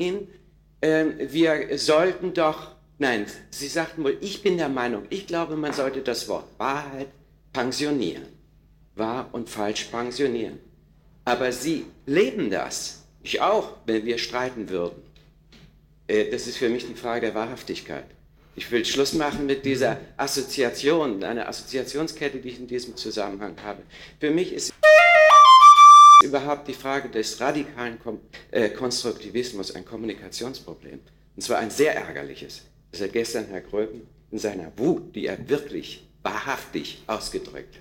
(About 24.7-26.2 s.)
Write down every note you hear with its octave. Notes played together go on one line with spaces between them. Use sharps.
D#5
F5
D#5
D6
C6
D6
D6